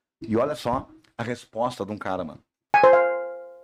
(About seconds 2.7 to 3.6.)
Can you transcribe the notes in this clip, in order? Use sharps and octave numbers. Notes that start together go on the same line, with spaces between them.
G#5
C5
F5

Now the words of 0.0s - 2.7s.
E olha só a resposta de um cara, mano.